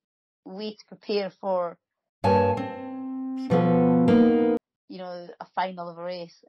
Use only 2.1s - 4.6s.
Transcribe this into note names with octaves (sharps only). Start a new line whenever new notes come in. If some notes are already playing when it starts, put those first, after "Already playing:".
G2 A#3 C#5 G#5 A5
C4
B2 F3 B3 A4
A#3 B3 D#4